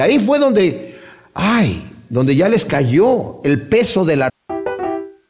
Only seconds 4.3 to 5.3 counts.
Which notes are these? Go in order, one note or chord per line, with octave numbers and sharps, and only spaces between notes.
E4 G4
G4 B4
F#4
E4 G4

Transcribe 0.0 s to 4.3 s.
ahí fue donde, ay, donde ya les cayó el peso de la